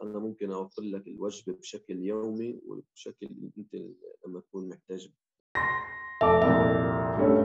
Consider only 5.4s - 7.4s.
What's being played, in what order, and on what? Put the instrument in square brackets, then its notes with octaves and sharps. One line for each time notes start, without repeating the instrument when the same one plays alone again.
[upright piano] C6 A#6
[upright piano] F1 A4 D6 [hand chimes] E5
[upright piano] C2 F2 A#2 [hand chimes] E5
[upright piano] G2 A3 C#4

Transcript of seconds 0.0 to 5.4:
أنا ممكن أوفر لك الوجبة بشكل يومي وبشكل أنت لما تكون محتاج